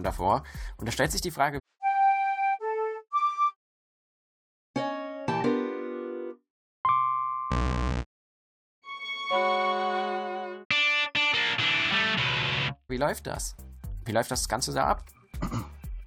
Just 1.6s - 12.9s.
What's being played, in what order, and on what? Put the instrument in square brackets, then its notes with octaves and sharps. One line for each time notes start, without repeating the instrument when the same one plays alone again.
[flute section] G5
A4
D6
[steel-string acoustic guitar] C#4 C#5 D#5
A#2 E3 E4 G4 G5 A5
B3 D4 F4 G4 A#4
[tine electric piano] C6 D6
[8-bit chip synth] B1
[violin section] C#6
[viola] G#3 F#4 [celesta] C#5 B5 [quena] F#5
[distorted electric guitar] D4
D4
A#3 D4
E3 D4
G3 A3
C#2 B2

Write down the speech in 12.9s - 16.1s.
wie läuft das? Wie läuft das Ganze da ab?